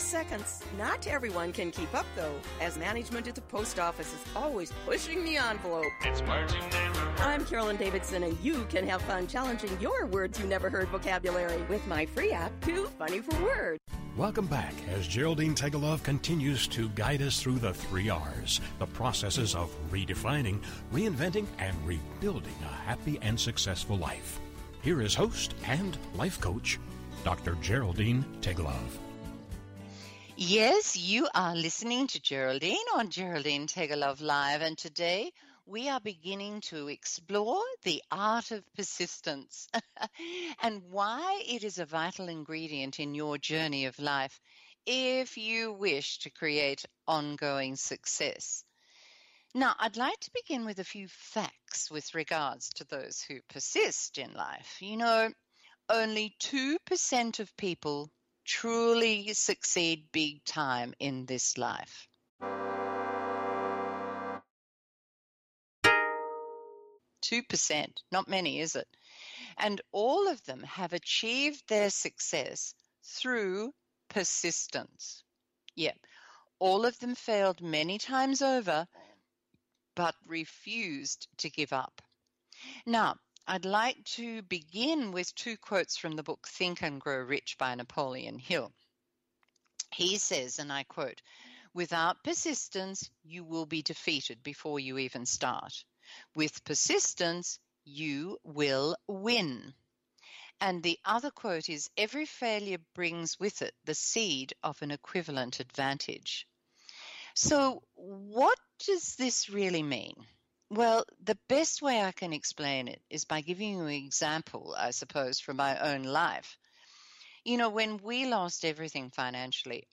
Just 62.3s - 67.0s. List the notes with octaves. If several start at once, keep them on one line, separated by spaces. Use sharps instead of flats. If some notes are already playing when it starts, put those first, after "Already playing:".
G2 G3 A#3 C4 G4 B4
G#4 A#4 D#5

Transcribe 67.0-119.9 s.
2%, not many, is it? And all of them have achieved their success through persistence. Yeah, all of them failed many times over, but refused to give up. Now, I'd like to begin with two quotes from the book Think and Grow Rich by Napoleon Hill. He says, and I quote, Without persistence, you will be defeated before you even start. With persistence, you will win. And the other quote is Every failure brings with it the seed of an equivalent advantage. So, what does this really mean? Well, the best way I can explain it is by giving you an example, I suppose, from my own life. You know, when we lost everything financially,